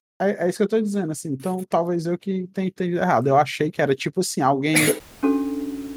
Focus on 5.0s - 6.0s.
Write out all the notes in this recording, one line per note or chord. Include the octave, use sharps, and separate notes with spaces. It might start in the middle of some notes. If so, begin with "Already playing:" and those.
C#4 D4 F#4 A4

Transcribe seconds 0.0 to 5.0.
é, é isso que eu tô dizendo, assim. Então, talvez eu que tenha entendido errado. Eu achei que era tipo assim, alguém